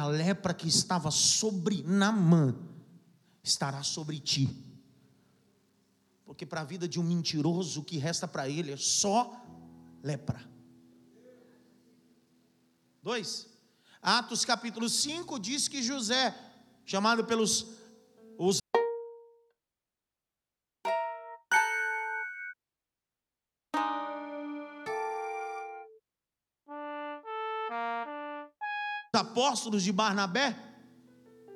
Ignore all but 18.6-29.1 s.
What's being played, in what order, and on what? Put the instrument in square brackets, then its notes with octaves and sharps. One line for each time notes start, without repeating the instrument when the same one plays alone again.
[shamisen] A#4
[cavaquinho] A#4 E5 A#5
[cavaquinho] A4 A5 A#5 [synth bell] F#6 G6 C#7
[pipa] G#3 D#4 [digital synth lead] D4
[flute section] F4 A#4 G5 [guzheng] A4 [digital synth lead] D6
[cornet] D4
A4
A#3
D4
G#5